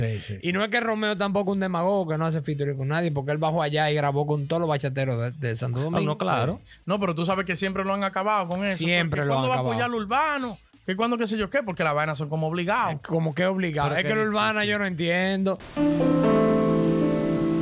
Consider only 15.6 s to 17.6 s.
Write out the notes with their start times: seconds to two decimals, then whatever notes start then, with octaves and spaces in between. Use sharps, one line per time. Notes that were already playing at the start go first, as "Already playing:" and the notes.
15.77 E3 D4
15.95 E3
16.00 C4
16.12 E3
16.23 A3
16.30 G3
16.48 G3
16.65 E3
16.82 E3
17.01 D4
17.19 E3
17.36 E3